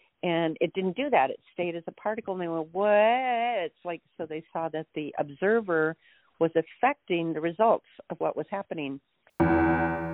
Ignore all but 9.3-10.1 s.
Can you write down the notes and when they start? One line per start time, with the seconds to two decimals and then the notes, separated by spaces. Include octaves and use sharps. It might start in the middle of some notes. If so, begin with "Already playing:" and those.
9.40 E2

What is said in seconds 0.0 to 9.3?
and it didn't do that. It stayed as a particle, and they went, "What?" It's like so they saw that the observer was affecting the results of what was happening,